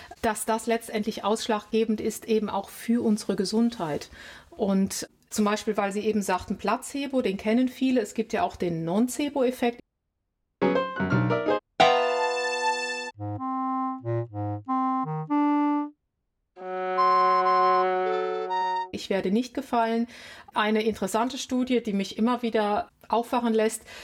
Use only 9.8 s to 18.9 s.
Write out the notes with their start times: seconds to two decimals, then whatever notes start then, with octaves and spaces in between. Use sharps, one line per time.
10.61 F#3 B3 C#4 G#4
10.75 C5
10.96 F#2 F#6
11.10 B1 D4 F6
11.30 A#4 D5 E5
11.46 D#4 G#4 C5
11.80 B3 F4 E5 F#5 G5 A5 A#5
13.17 G#2
13.38 C4
14.02 A#2
14.29 G#2
14.69 C4
15.05 D#3
15.30 D4
16.62 F#3
16.97 C6
17.45 C6
18.05 A4
18.49 A#5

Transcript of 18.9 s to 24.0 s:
Ich werde nicht gefallen. Eine interessante Studie, die mich immer wieder aufwachen lässt.